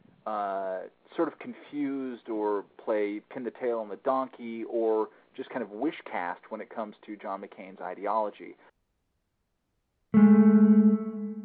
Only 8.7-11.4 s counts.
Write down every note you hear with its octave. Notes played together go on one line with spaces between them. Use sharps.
G#3 A3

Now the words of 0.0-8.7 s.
uh, sort of confused or play pin the tail on the donkey or just kind of wish cast when it comes to John McCain's ideology.